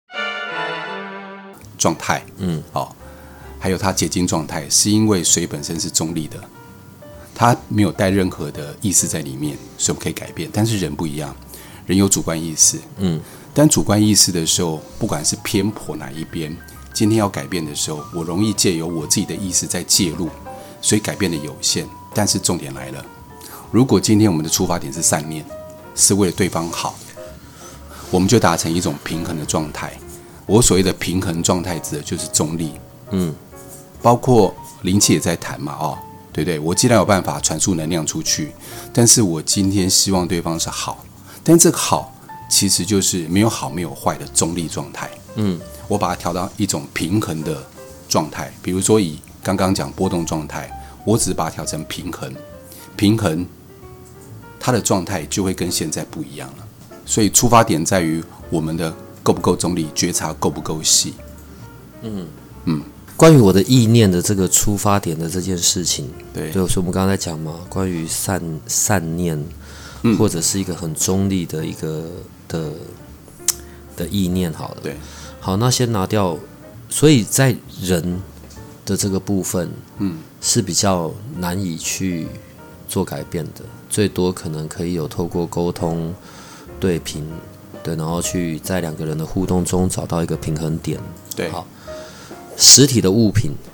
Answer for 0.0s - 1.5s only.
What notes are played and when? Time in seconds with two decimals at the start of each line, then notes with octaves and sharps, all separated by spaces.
0.14 G#3 A4 A#4 D5 F5 F#5
0.48 D#3 E3 A4 B4 F5 A5
0.91 G3